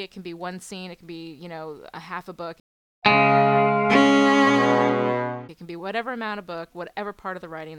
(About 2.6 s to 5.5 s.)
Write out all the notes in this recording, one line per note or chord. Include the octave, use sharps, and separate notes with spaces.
C#3 G#3 F5
C#4
B2